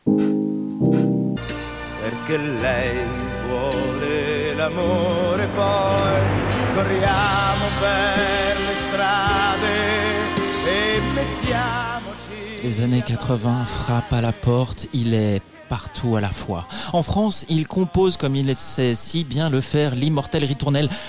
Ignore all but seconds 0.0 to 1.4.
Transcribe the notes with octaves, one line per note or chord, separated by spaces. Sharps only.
D#3 G#3 C4 D#4
C3 E3 G3 A#3 D#4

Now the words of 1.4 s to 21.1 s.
perché lei vuole l'amore. Poi corriamo per le strade e mettiamoci Les années 80 frappent à la porte, il est partout à la fois. En France, il compose comme il sait si bien le faire l'immortel ritournel